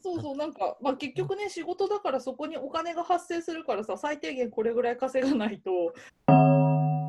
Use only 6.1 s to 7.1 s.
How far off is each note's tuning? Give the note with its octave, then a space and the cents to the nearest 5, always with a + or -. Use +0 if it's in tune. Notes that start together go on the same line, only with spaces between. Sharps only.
D#3 -40 C4 +0 F#5 +5